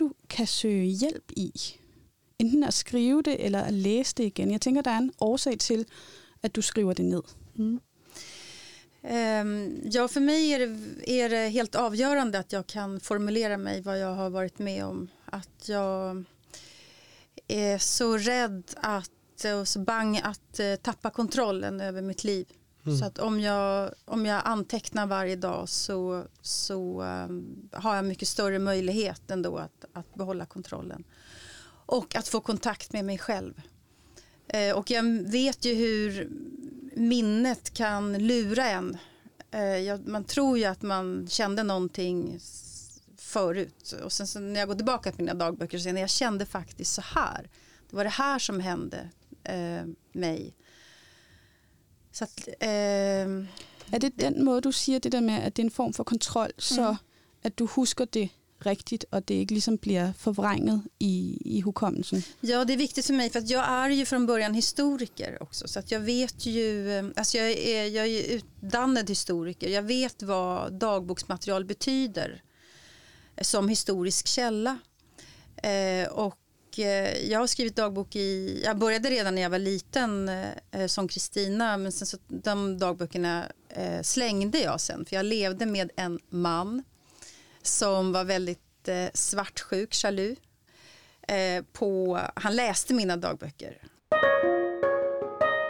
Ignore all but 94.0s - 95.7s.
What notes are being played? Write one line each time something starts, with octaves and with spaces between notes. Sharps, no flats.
D#5
C#5
F4
C#5
G#4 C#5
C#5
G#4
C#5 D#5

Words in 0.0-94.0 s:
du kan søge hjælp i? Enten at skrive det, eller at læse det igen. Jeg tænker, der er en årsag til, at du skriver det ned. Ehm, Ja, för mig är det, är det helt avgörande att jag kan formulera mig vad jag har varit med om. Att jag är så rädd att, och så bang att eh, tappa kontrollen över mitt liv. Så att om jag, om jag antecknar varje dag så, så ehm, har jag mycket större möjlighet ändå att, att behålla kontrollen. Och att få kontakt med mig själv. Eh, och jag vet ju hur minnet kan lura en. Eh, jag, man tror ju att man kände någonting förut. Och sen så när jag går tillbaka till mina dagböcker så säger jag, jag kände faktiskt så här. Det var det här som hände eh, mig. Så att, eh, Er det den måde, du siger det der med, at det er en form for kontrol, så Mm. at du husker det rigtigt, og det ikke ligesom bliver forvrænget i, i hukommelsen? Ja, det är viktigt för mig för att jag är ju från början historiker också. Så att jag vet ju, ehm, alltså jag är, jag är utdannad historiker. Jag vet vad dagboksmaterial betyder eh, som historisk källa. Eh, och eh, jag har skrivit dagbok i, jag började redan när jag var liten eh, eh som Kristina men sen så de dagböckerna eh, slängde jag sen för jag levde med en man som var väldigt eh, svartsjuk, jaloux eh, på, han läste mina dagböcker.